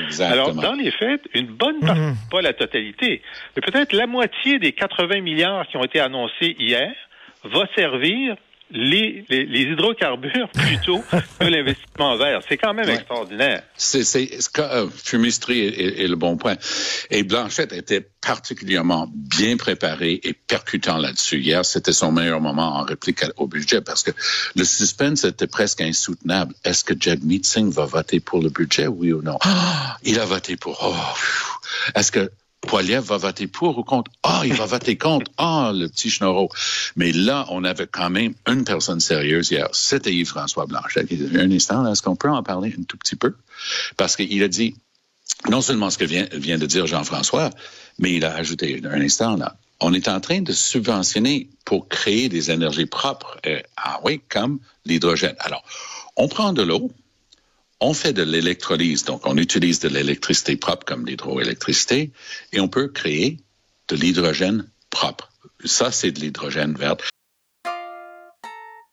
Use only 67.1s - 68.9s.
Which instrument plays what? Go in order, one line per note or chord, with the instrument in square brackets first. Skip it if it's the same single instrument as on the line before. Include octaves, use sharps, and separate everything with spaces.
[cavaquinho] F4 D#5 F5 D6
A4 A#5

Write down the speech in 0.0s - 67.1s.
Alors, dans les faits, une bonne partie, mhm. pas la totalité, mais peut-être la moitié des 80 milliards qui ont été annoncés hier va servir les, les, hydrocarbures plutôt que l'investissement vert. C'est quand même extraordinaire. C'est, c'est, euh, fumisterie est, le bon point. Et Blanchette était particulièrement bien préparé et percutant là-dessus. Hier, c'était son meilleur moment en réplique au budget parce que le suspense était presque insoutenable. Est-ce que Jagmeet Singh va voter pour le budget, oui ou non? Ah, il a voté pour. Oh, Est-ce que Poiliev va voter pour ou contre? Ah, il va voter contre. Ah, le petit schnorro. Mais là, on avait quand même une personne sérieuse hier. C'était Yves-François Blanchet. Un instant, est-ce qu'on peut en parler un tout petit peu? Parce qu'il a dit non seulement ce que vient, de dire Jean-François, mais il a ajouté un instant là. On est en train de subventionner pour créer des énergies propres. Euh, ah oui, comme l'hydrogène. Alors, on prend de l'eau, on fait de l'électrolyse, donc on utilise de l'électricité propre comme l'hydroélectricité, et on peut créer de l'hydrogène propre. Ça, c'est de l'hydrogène vert.